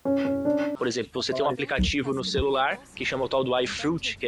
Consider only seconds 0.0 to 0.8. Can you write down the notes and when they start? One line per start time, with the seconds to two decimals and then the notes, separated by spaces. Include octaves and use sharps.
0.05 C#4
0.25 C#4
0.45 D4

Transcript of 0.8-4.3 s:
Por exemplo, você tem um aplicativo no celular que chama o tal do iFruit, que